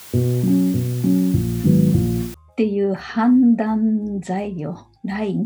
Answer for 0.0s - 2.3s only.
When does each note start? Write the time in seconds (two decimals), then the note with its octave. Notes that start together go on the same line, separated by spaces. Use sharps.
0.13 B2
0.43 F#3 C#4
0.74 B2
1.04 F#3 C#4
1.33 A#1
1.64 G#2 D#3 F#3 B3
1.94 A#1